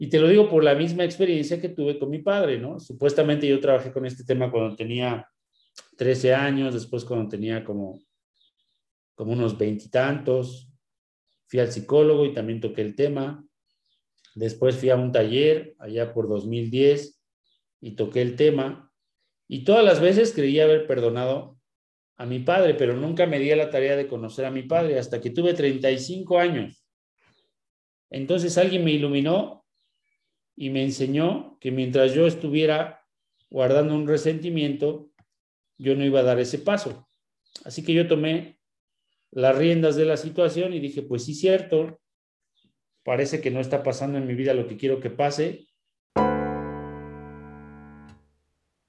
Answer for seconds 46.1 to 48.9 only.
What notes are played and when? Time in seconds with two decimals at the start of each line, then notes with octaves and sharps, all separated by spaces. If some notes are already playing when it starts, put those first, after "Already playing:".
46.16 D2 B4 C5 F#5 B5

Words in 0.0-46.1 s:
Y te lo digo por la misma experiencia que tuve con mi padre, ¿no? Supuestamente yo trabajé con este tema cuando tenía 13 años, después cuando tenía como, como unos veintitantos, fui al psicólogo y también toqué el tema. Después fui a un taller allá por 2010 y toqué el tema. Y todas las veces creía haber perdonado a mi padre, pero nunca me di a la tarea de conocer a mi padre hasta que tuve 35 años. Entonces alguien me iluminó y me enseñó que mientras yo estuviera guardando un resentimiento, yo no iba a dar ese paso. Así que yo tomé las riendas de la situación y dije, pues sí, cierto, parece que no está pasando en mi vida lo que quiero que pase